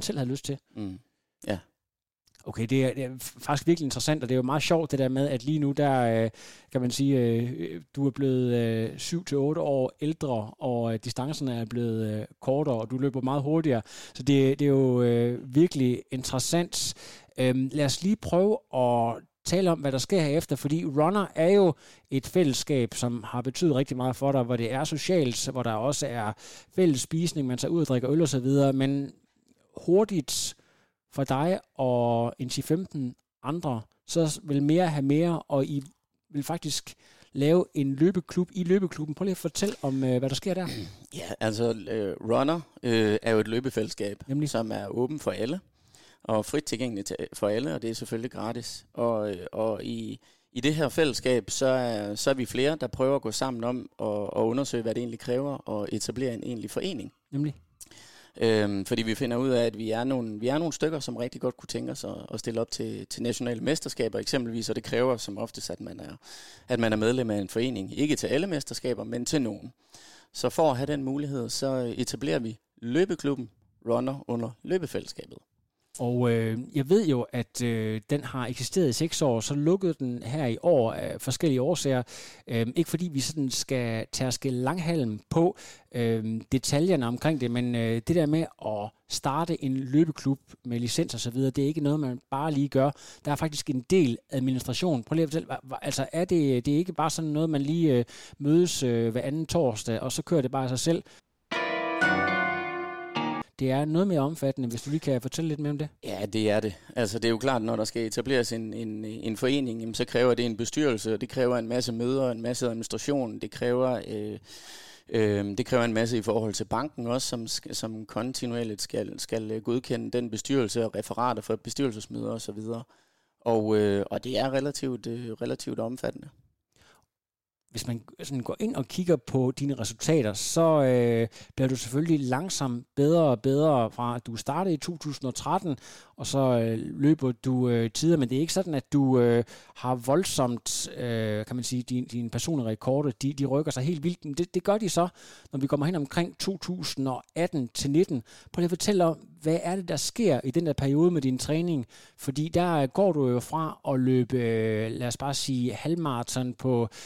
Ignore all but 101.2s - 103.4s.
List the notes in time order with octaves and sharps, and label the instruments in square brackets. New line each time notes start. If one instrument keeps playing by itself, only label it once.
[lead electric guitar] E4 B4 [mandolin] F4 A#4 D5
[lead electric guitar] F#2 D#3 [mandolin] F#4 D5 F#5
[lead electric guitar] F4
[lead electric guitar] D#3 A#3 [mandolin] G#5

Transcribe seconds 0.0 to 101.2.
selv havde lyst til. Mm. Ja. Okay, det er, det er faktisk virkelig interessant, og det er jo meget sjovt det der med, at lige nu, der øh, kan man sige, øh, du er blevet øh, 7-8 år ældre, og øh, distancerne er blevet øh, kortere, og du løber meget hurtigere. Så det, det er jo virkelig interessant. Øhm, lad os lige prøve at tale om, hvad der sker herefter, fordi Runner er jo et fællesskab, som har betydet rigtig meget for dig, hvor det er socialt, hvor der også er fælles spisning, man tager ud og drikker øl og så videre, men hurtigt for dig og en 10-15 andre, så vil mere have mere, og I vil faktisk lave en løbeklub i løbeklubben. Prøv lige at fortælle om, øh, hvad der sker der. Ja, altså uh, Runner uh, er jo et løbefællesskab, Nemlig. som er åben for alle og frit tilgængeligt for alle, og det er selvfølgelig gratis. Og, øh, og i, i det her fællesskab, så er, så er vi flere, der prøver at gå sammen om og, og undersøge, hvad det egentlig kræver, og etablere en egentlig forening. Nemlig? Øhm, fordi vi finder ud af, at vi er, nogle, vi er nogle stykker, som rigtig godt kunne tænke os at, at stille op til, til nationale mesterskaber eksempelvis, og det kræver som oftest, at man, er, at man er medlem af en forening. Ikke til alle mesterskaber, men til nogen. Så for at have den mulighed, så etablerer vi løbeklubben Runner under løbefællesskabet. Og øh, jeg ved jo, at øh, den har eksisteret i seks år, så lukkede den her i år af forskellige årsager. Øh, ikke fordi vi sådan skal tærske langhalm på øh, detaljerne omkring det, men øh, det der med at starte en løbeklub med licens og så videre, det er ikke noget, man bare lige gør. Der er faktisk en del administration. Prøv lige at fortælle, altså er det, det er ikke bare sådan noget, man lige øh, mødes øh, hver anden torsdag, og så kører det bare af sig selv.